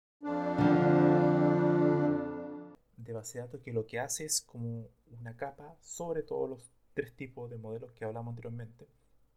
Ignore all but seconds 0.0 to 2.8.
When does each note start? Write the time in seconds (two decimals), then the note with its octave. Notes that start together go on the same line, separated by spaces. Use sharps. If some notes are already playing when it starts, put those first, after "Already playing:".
0.23 F2 D4
0.58 D3 F3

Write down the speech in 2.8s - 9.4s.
de base de datos que lo que hace es como una capa sobre todos los tres tipos de modelos que hablamos anteriormente